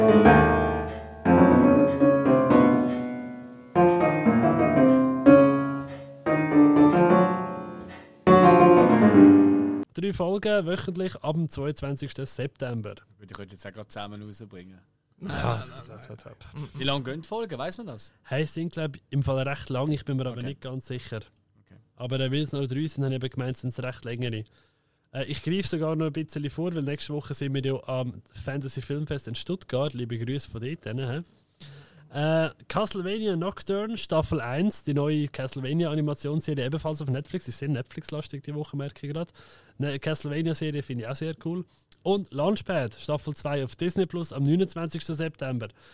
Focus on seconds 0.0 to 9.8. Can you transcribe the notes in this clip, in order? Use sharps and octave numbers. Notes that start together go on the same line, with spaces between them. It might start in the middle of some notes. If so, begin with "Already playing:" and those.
Already playing: A2 A3
G#2 G#3
D#2 D#3
F2 F3
F#2 F#3
B2 B3
C#3 C#4
C#3 C#4
C#3 C#4
C3 C4
B2 B3
F3 F4
D#3 D#4
A#2 A#3
E3 E4
D#3 D#4
C3 C4
C#3 C#4
D#3 D#4
D3 D4
D3 D4
F3 F4
F#3 F#4
F#3 F#4
F3 F4
F3 F4
B2 B3
A#2 A#3
G#2 G#3
G2 G3